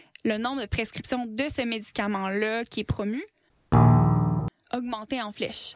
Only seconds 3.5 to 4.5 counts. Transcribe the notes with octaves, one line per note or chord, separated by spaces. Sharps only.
A#1 D#2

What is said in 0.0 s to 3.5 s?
le nombre de prescriptions de ce médicament-là qui est promu